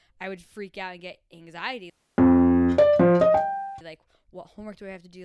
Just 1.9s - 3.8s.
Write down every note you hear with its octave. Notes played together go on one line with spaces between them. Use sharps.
F2
D5
F3
D#5
G5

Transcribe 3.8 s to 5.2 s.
Like, what homework do I have to do?